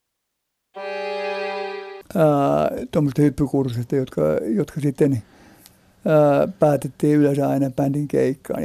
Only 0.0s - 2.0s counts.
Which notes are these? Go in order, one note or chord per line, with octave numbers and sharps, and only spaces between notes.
G3 G4 G#4